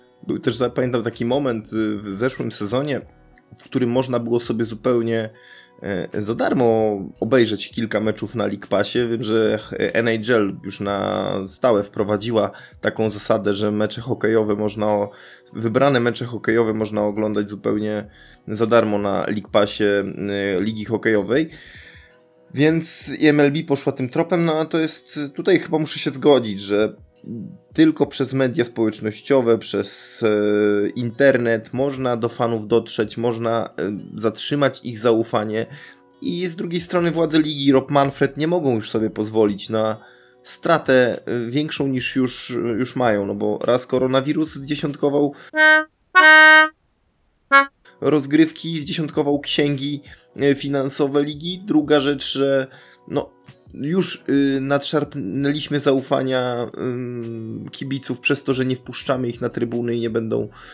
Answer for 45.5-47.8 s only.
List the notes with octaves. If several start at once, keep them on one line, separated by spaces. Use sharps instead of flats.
D#4
F#4
D#4
C#4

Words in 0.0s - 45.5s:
Był też, pamiętam, taki moment y, w zeszłym sezonie, w którym można było sobie zupełnie za darmo obejrzeć kilka meczów na League Passie. Wiem, że NHL już na stałe wprowadziła taką zasadę, że mecze hokejowe można, wybrane mecze hokejowe można oglądać zupełnie za darmo na League Passie e, Ligi Hokejowej. Więc MLB poszła tym tropem, no a to jest, tutaj chyba muszę się zgodzić, że tylko przez media społecznościowe, przez e, internet można do fanów dotrzeć, można e, zatrzymać ich zaufanie. I z drugiej strony władze ligi Rob Manfred nie mogą już sobie pozwolić na stratę e, większą niż już, już mają, no bo raz koronawirus zdziesiątkował